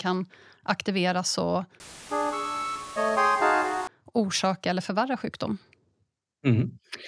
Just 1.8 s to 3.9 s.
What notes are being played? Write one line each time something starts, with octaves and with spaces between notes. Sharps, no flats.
D4 G#4
C#6 E6
A3 C#5 D#5
G#4 C#5 G5 C6 D#6
D#4 F#4 G#4 F5 A5
F#4